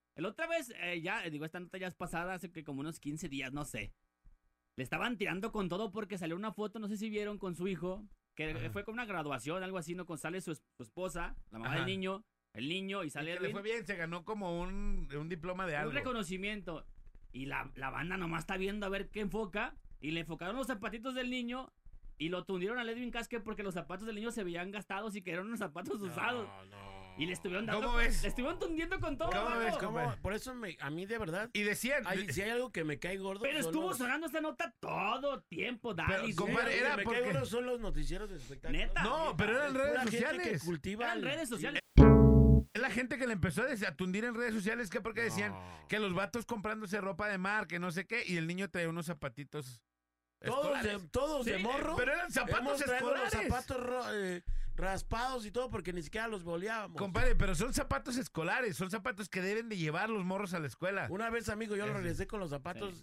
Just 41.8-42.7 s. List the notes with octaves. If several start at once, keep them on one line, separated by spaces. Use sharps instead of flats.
C2 C#3 A3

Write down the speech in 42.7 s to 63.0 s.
Es la gente que le empezó a des- a tundir en redes sociales que porque decían que los vatos comprándose ropa de mar, que no sé qué, y el niño traía unos zapatitos Todos de, todos de morro. pero eran zapatos los escolares. zapatos eh, raspados y todo porque ni siquiera los boleábamos. Compadre, pero son zapatos escolares, son zapatos que deben de llevar los morros a la escuela. Una vez, amigo, yo lo regresé con los zapatos.